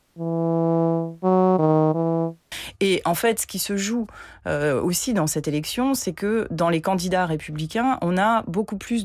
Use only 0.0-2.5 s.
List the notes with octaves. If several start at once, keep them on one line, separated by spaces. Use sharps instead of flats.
E3
F#3
D#3
E3